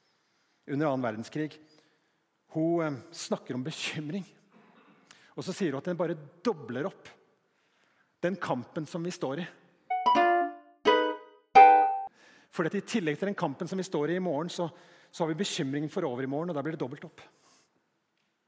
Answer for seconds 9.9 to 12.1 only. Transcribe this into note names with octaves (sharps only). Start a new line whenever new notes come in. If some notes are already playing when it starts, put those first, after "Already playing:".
Already playing: F#5
B5
D4 F4
D#4 G#4 B4
D#4 G#4 B4 G5 A5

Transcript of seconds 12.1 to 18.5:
For I tillegg til den kampen som vi står i i morgen, så, så har vi bekymringen for morgen, og da blir det dobbelt opp.